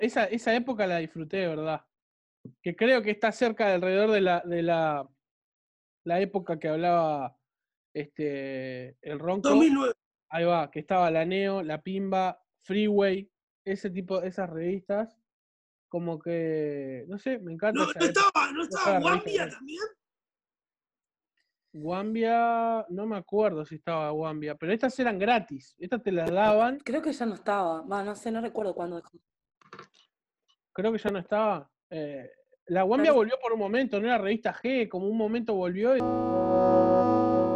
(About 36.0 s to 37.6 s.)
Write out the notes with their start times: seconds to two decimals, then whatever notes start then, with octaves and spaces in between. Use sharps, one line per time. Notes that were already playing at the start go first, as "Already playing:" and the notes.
Already playing: A2 B3
36.26 F#3
36.61 A2
36.97 A2
37.32 F#3